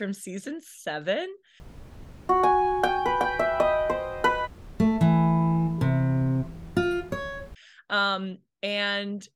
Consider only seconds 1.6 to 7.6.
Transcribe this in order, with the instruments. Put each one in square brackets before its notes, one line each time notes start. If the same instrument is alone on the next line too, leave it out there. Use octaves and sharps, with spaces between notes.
[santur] F#4
G#5
G5
B4
G5
E5
D#5
C5
B4
[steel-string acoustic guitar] A3
E3
C3
F4
C#5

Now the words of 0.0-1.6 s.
from season 7.